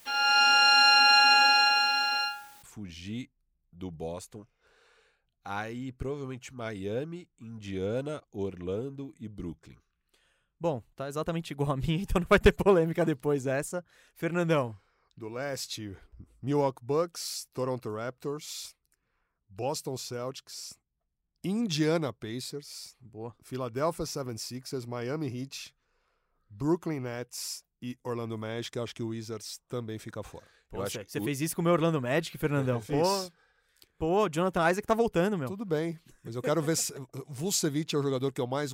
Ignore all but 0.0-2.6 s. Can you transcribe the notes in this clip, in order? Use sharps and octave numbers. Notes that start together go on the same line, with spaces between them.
G#5 F6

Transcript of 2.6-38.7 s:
fugir do Boston. Aí provavelmente Miami, Indiana, Orlando e Brooklyn. Bom, tá exatamente igual a mim, então não vai ter polêmica depois dessa. Fernandão. Do leste, Milwaukee Bucks, Toronto Raptors, Boston Celtics, Indiana Pacers, Boa. Philadelphia 76ers, Miami Heat, Brooklyn Nets e Orlando Magic. Acho que o Wizards também fica fora. Pô, você o- fez isso com o meu Orlando Magic, Fernandão. Pô, pô, Jonathan Isaac tá voltando, meu. Tudo bem, mas eu quero ver. se- Vucevic é o jogador que eu mais